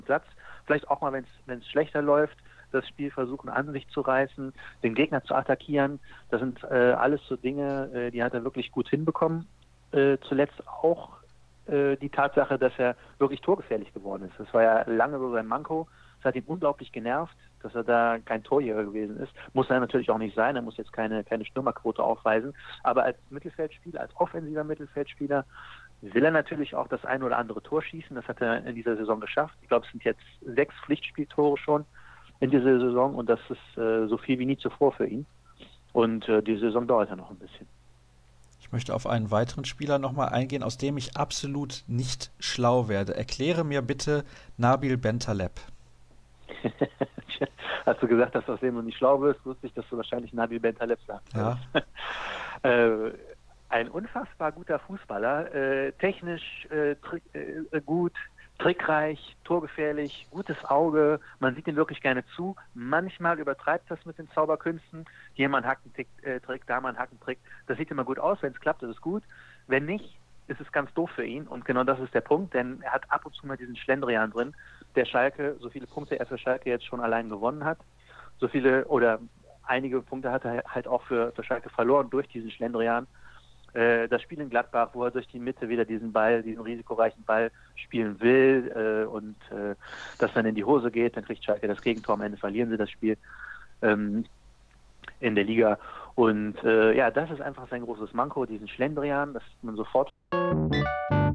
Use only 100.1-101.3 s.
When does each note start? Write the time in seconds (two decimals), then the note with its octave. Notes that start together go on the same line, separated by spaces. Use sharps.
100.32 F3 C#5
100.51 D#2
100.70 C#2 D3 A6 B6
100.81 D5 F#5
101.10 G1 D2 D4